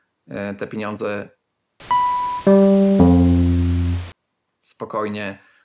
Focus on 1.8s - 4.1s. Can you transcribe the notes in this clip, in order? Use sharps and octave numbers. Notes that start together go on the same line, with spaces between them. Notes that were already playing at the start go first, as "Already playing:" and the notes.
B5
G3
F2